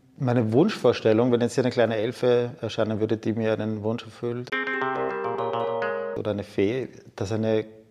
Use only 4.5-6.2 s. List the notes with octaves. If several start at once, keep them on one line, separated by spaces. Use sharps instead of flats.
C4 G#4
C4
G4
C3
C2 G4 A#4
G3 G4
A#2 G#4
A#2 A#4 C#5
A#2
A#4 C#5
A#2
G#3